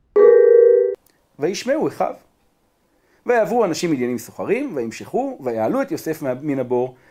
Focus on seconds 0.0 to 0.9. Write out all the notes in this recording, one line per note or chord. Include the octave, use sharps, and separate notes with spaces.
G4 G#4 A#4 B4